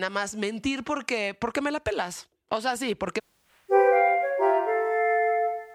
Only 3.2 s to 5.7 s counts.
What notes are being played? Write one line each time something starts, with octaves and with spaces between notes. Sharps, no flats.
G4 B4 C5
F5 G5
C#5
F4 G4 E5 A#5
A4 F5